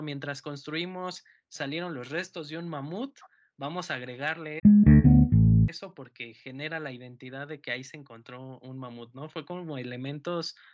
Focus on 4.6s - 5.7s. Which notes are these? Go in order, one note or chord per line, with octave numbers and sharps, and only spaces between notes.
G#3
D2
D2 B3
A1